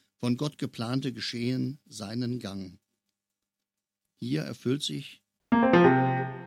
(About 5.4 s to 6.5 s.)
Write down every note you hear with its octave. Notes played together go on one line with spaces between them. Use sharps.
A#3
C4
F3
C3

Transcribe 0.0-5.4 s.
von Gott geplante Geschehen seinen Gang. Hier erfüllt sich